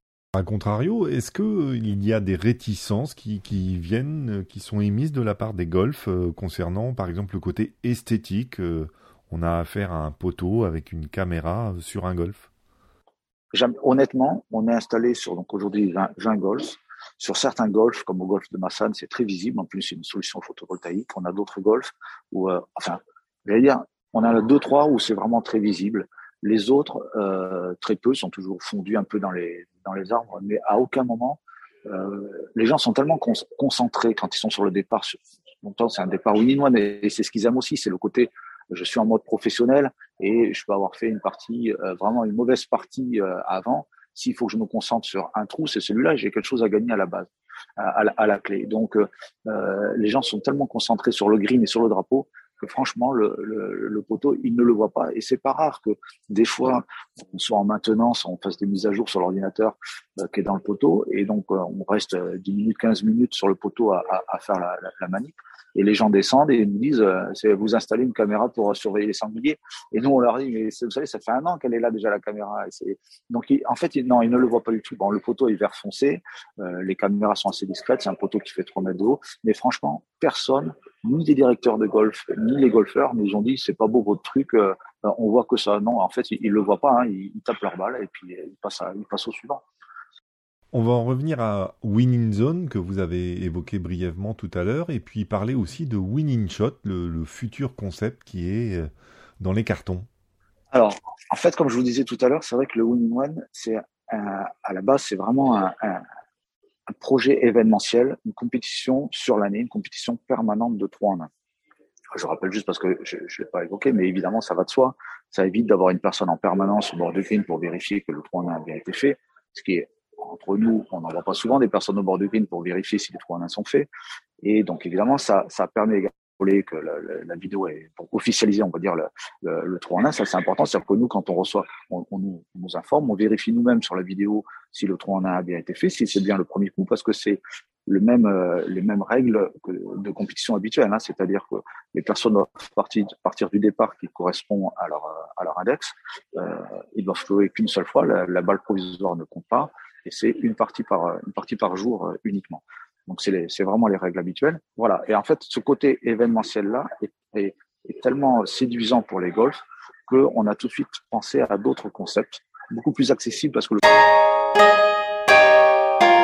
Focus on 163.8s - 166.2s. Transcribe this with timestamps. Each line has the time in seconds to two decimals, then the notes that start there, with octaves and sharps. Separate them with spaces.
163.83 D#4 G#4 C#5 A#5
164.55 G#4 D#5
165.28 D#4 G4 C#5 G5
166.01 F4 A#4 C#5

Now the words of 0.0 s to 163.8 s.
A contrario, est-ce que euh, y a des réticences qui, qui, viennent, qui sont émises de la part des golfs euh, concernant, par exemple, le côté esthétique euh, On a affaire à un poteau avec une caméra sur un golf? Honnêtement, on est installé sur donc aujourd'hui 20, 20 golfs. Sur certains golfs, comme au golf de Massan, c'est très visible. En plus, c'est une solution photovoltaïque. On a d'autres golfs où, euh, enfin, j'allais dire, on a deux, trois où c'est vraiment très visible. Les autres, euh, très peu, sont toujours fondus un peu dans les, dans les arbres, mais à aucun moment, euh, les gens sont tellement concentrés quand ils sont sur le départ. Longtemps, c'est un départ win-in-one, et c'est ce qu'ils aiment aussi, c'est le côté je suis en mode professionnel et je peux avoir fait une partie, euh, vraiment une mauvaise partie euh, avant, s'il faut que je me concentre sur un trou, c'est celui-là. J'ai quelque chose à gagner à la base, à, la, clé. Donc, euh, euh, les gens sont tellement concentrés sur le green et sur le drapeau que franchement, le, le, le poteau, ils ne le voient pas. Et c'est pas rare que des fois, on soit en maintenance, on fasse des mises à jour sur l'ordinateur qui est dans le poteau, et donc euh, on reste 10 minutes, 15 minutes sur le poteau à, à, faire la, la, la manip. Et les gens descendent et nous disent euh, vous installez une caméra pour surveiller les sangliers. Et nous on leur dit mais vous savez ça fait un an qu'elle est là déjà la caméra. Donc en fait non ils ne le voient pas du tout. Bon le poteau est vert foncé. Euh, les caméras sont assez discrètes. C'est un poteau qui fait 3 mètres de haut. Mais franchement personne ni des directeurs de golf ni les golfeurs nous ont dit c'est pas beau votre truc euh, on voit que ça. Non en fait ils, ne le voient pas hein, ils, tapent leur balle et puis ils passent ils passent au suivant on va en revenir à Winning Zone que vous avez évoqué brièvement tout à l'heure et puis parler aussi de Winning Shot, le, futur concept qui est euh, dans les cartons. Alors, en fait, comme je vous disais tout à l'heure, c'est vrai que le Winning One, c'est à la base, c'est vraiment un, projet événementiel, une compétition sur l'année, une compétition permanente de 3 en 1. Je rappelle juste parce que je ne l'ai pas évoqué, mais évidemment, ça va de soi. Ça évite d'avoir une personne en permanence au bord de green pour vérifier que le 3 en 1 a bien été fait, ce qui est entre nous, on n'en voit pas souvent des personnes au bord du green pour vérifier si les trous en un sont faits. Et donc évidemment, ça, ça permet également que la, la, vidéo est pour officialiser, on va dire, le, le, le en un. Ça, c'est important. C'est-à-dire que nous, quand on reçoit, on, on, nous, on nous, informe, on vérifie nous-mêmes sur la vidéo si le trou en un a bien été fait, si c'est bien le premier coup, parce que c'est le même, euh, les mêmes règles que de compétition habituelle. Hein. C'est-à-dire que les personnes doivent partir, partir du départ qui correspond à leur, à leur index. Euh, ils doivent jouer qu'une seule fois. La, la balle provisoire ne compte pas et c'est une partie par une partie par jour euh, uniquement. Donc c'est c'est vraiment les règles habituelles. Voilà. Et en fait, ce côté événementiel là est, est, est tellement séduisant pour les golfs qu'on a tout de suite pensé à d'autres concepts beaucoup plus accessibles parce que le